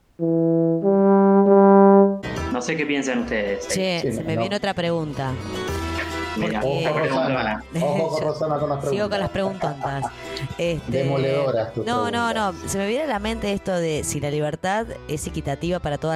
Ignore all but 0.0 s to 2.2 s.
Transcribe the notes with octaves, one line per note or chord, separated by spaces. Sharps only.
E3
G3
G3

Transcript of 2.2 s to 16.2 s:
no sé qué piensan ustedes. Che, Sí, se me no. viene otra pregunta. Mira, Ojo, pregunta- Rosana. Ojo con Rosana con las preguntas. Sigo con las preguntantas. Este, Demoledoras tus No, no, no. preguntas. Se me viene a la mente esto de si la libertad es equitativa para todas